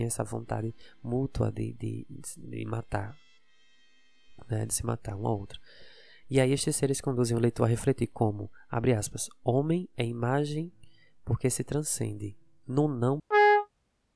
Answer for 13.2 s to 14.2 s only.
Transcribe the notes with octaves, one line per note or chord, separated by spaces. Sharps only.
G#4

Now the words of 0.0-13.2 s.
essa vontade mútua de, de, de matar, né, de se matar um ao outro. E aí estes seres conduzem o leitor a refletir como, abre aspas, homem é imagem porque se transcende, no não